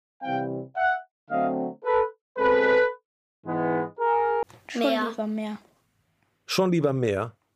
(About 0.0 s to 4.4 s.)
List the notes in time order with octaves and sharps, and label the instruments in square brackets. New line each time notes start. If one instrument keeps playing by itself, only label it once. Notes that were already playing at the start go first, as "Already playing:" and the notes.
[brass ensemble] C3 E3 G3 C4 F5 G5
E5 F#5
D3 F#3 A3 C4 D#5 F5
A4 B4
B2 G#3 C4 A4 B4
G#2 E3 G#3 B3
G#4 A#4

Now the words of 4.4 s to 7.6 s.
Schon mehr. lieber mehr. Schon lieber mehr?